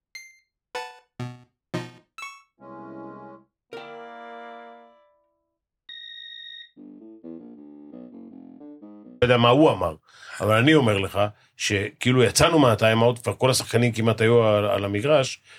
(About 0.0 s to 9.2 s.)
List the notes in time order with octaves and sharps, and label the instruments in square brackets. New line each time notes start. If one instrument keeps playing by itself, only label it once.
[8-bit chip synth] C7
B4 F#5 A5
B2
B2 F3 D#4
C#6 E6
[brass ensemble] C2 B3 E4 [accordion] G#3 C#4
[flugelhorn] A#3 [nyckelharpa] E4 D5 [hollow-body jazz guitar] A#4 G5
[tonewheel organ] A#6
[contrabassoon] G1
A2
E2
A#1
D2
B1
F#1
F1
D3
G#2
B1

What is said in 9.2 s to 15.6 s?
יודע מה הוא אמר, אבל אני אומר לך, שכאילו יצאנו מהטיימאוט, כבר כל השחקנים כמעט היו על, על המגרש,